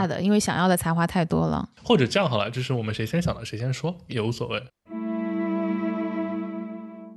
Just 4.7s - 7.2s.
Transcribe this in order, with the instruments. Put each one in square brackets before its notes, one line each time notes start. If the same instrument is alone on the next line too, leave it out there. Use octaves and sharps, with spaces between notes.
[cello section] G3 A3 E4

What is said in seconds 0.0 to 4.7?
尴尬的，因为想要的才华太多了。或者这样好了，就是我们谁先想的谁先说，也无所谓。